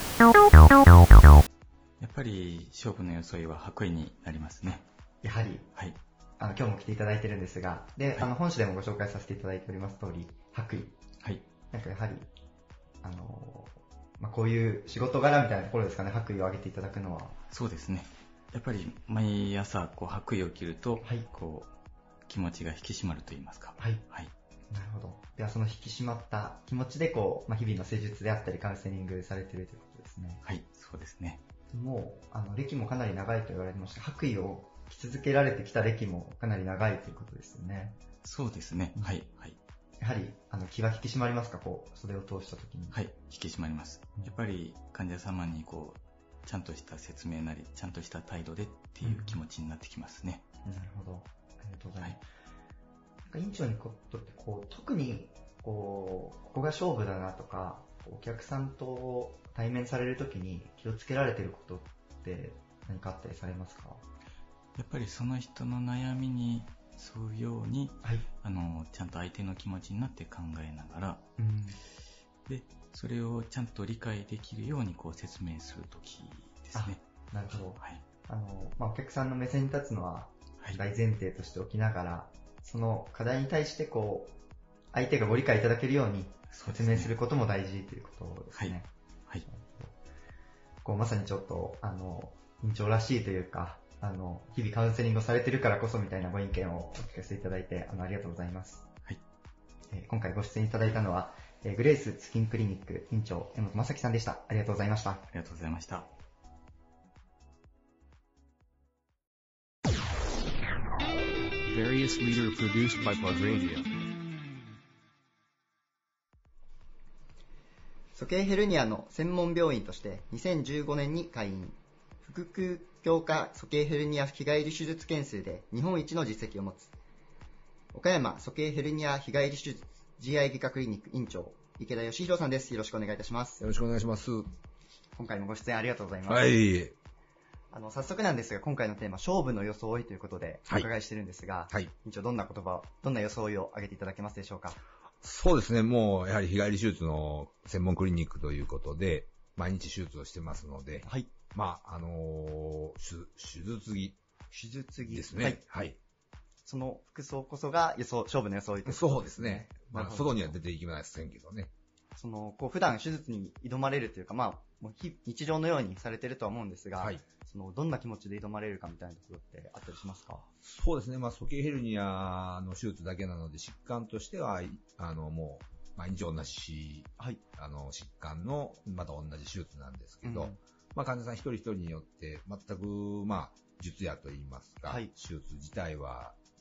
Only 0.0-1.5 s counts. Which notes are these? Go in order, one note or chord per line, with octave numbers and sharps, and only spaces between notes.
A#3
G#4
D#2
C#4
F2
G#1
D2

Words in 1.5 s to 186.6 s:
やっぱり勝負の装いは白衣になりますね。やはり、はい。あの、今日も来ていただいてるんですが、で、あの、本誌でもご紹介させていただいております通り、白衣。はい。なんかやはり、あの、まあ、こういう仕事柄みたいなところですかね、白衣を挙げていただくのは。そうですね。やっぱり毎朝こう白衣を着ると、こう気持ちが引き締まると言いますか。はい。はい。なるほど。ではその引き締まった気持ちでこう、まあ、日々の施術であったりカウンセリングされているということですね。はい、そうですね。もう、あの、歴もかなり長いと言われてました。白衣を着続けられてきた歴もかなり長いということですよね。そうですね。はい、はい。やはり、あの、気は引き締まりますか？こう、袖を通した時に。はい、引き締まります。やっぱり患者様にこう、ちゃんとした説明なり、ちゃんとした態度でっていう気持ちになってきますね。なるほど。ありがとうございます。なんか院長にとってこう、特に、こう、ここが勝負だなとか、お客さんと対面されるときに気をつけられてることって何かあったりされますか？やっぱりその人の悩みに沿うように、はい、あの、ちゃんと相手の気持ちになって考えながら、うん、で、それをちゃんと理解できるようにこう説明するときですね。なるほど。はい。あの、まあ、お客さんの目線に立つのは大前提としておきながら、はい、その課題に対してこう、相手がご理解いただけるように説明することも大事ということですね。はい。はい、こうまさにちょっと、あの、院長らしいというか、あの、日々カウンセリングをされてるからこそみたいなご意見をお聞かせいただいて、あの、ありがとうございます。はい。えー、今回ご出演いただいたのは、えー、グレーススキンクリニック院長、江本正樹さんでした。ありがとうございました。ありがとうございました。Various leader produced by Plug Radio. 鼠径ヘルニアの専門病院として2015年に開院。腹腔鏡下鼠径ヘルニア日帰り手術件数で日本一の実績を持つ。岡山鼠径ヘルニア日帰り手術 GI 外科クリニック院長、池田義弘さんです。よろしくお願いいたします。よろしくお願いします。今回もご出演ありがとうございます。はい。あの、早速なんですが、今回のテーマ、勝負の装いということで、お伺いしてるんですが、はい。院長、どんな言葉、どんな装いを挙げていただけますでしょうか？そうですね、もう、やはり日帰り手術の専門クリニックということで、毎日手術をしてますので、はい。まあ、あのー、手術着。手術着ですね。はい。はい、その服装こそが予想、勝負の装いとそうですね。まあ、外には出ていきませんけどね。その、こう、普段手術に挑まれるというか、まあ、もう日常のようにされてるとは思うんですが、はい、その、どんな気持ちで挑まれるかみたいなところってあったりしますか？そうですね。まあ、鼠径ヘルニアの手術だけなので、疾患としては、あの、もう、毎日同じ、はい、あの、疾患の、また同じ手術なんですけど、うん、まあ、患者さん一人一人によって、全く、まあ、術野といいますか、はい、手術自体は、